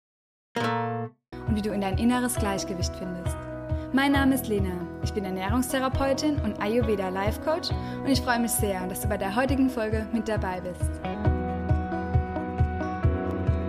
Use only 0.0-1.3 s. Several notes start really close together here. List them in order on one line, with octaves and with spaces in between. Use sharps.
A#3 A#2 A3